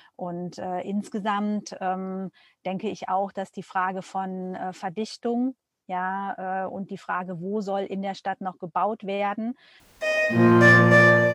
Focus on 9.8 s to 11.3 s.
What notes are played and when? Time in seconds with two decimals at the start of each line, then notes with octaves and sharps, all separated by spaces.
10.01 D#5
10.31 A#2 F3
10.61 D5
10.91 D5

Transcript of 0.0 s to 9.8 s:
Und äh, insgesamt ähm, denke ich auch, dass die Frage von äh, Verdichtung ja, äh, und die Frage, wo soll in der Stadt noch gebaut werden,